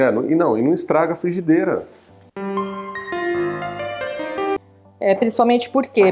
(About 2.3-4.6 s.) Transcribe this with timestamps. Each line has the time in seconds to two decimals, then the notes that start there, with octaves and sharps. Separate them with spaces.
2.36 G3
2.57 C6
2.95 A#6
3.12 F4
3.34 G#1
3.62 F5
3.79 D5
4.01 C5
4.19 D#4
4.38 G4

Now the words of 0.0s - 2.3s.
É, não, e não, e não estraga a frigideira.